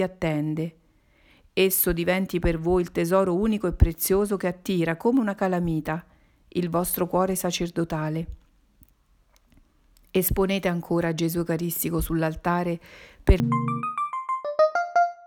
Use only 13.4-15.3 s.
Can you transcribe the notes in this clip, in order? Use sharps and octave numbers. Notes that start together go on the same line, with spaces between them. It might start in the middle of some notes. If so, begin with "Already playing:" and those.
Already playing: C3 D#3 A#3
C6
D6
D#6
D6
C6
C6
D5
D#5
F5
F5